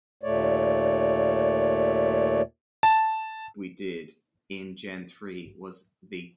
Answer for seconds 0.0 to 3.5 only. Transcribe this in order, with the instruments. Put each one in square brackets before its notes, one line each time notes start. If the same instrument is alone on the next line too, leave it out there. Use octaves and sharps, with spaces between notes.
[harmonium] D#2 A#2 A3 C#5 D5
[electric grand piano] A5